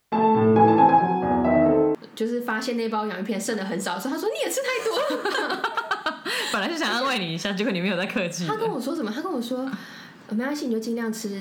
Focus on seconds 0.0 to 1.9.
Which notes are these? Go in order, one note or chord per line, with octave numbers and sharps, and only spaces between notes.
A3 A5
A2
E3 G#5
A5
C4 G#5
G#5
F#3
E2
D#3 E5
C4 A4